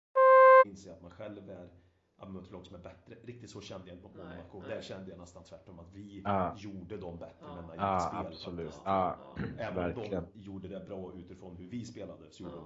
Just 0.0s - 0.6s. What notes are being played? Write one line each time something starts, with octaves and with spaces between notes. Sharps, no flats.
C5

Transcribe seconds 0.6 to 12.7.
inse att man själv är att man möter lag som är bättre. Riktigt så kände jag inte Nej, Monaco. nej. Där kände jag nästan tvärtom att vi Ja. gjorde dem bättre Ja. med Ja, spel. absolut. Ja. Ja, Även om verkligen. de gjorde det bra utifrån hur vi spelade så gjorde Ja.